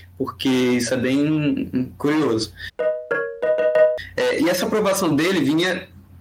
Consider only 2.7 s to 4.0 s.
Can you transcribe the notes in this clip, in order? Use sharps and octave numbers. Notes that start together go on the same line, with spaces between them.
B4 D#5
A#4 C#5
B4 D#5
B4 D#5
B4 D#5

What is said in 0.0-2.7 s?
porque isso é bem curioso.